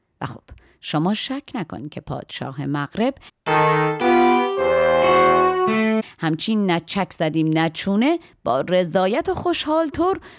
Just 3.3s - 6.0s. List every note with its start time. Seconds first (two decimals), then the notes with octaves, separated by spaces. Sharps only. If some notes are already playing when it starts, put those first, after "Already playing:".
3.48 D#3 A4
4.01 B3 F4 G4
4.59 E2 C5
5.03 F#4
5.67 A3